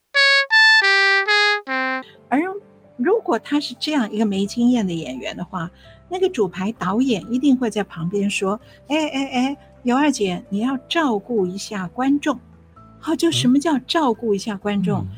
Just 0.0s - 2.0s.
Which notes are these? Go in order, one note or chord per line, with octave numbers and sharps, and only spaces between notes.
C#5
A5
G4
G#4
C4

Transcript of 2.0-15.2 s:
而。如果他是这样一个没经验的演员的话，那个主排导演一定会在旁边说：“哎哎哎，尤二姐，你要照顾一下观众。”好，就什么叫照顾一下观众？